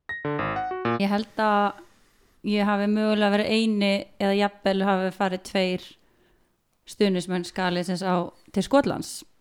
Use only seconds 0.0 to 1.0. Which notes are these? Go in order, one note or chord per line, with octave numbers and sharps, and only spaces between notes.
A#6
D3
G#1
F#5
F#4
A#2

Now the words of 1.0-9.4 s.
ég held að ég hafi mögulega verið eini eða jafnvel hafi farið tveir stuðnismenn skaliðsins á til Skotlands